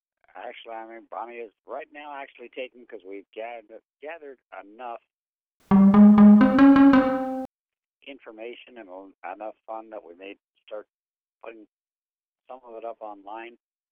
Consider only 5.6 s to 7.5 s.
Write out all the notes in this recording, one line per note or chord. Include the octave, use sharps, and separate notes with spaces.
G3
G#3
G#3
C4
C#4
C#4
C4